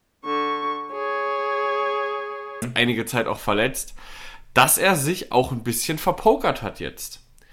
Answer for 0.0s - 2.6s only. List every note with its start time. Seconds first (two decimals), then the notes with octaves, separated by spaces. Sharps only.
0.25 D3 C#6
0.92 G#4 C#5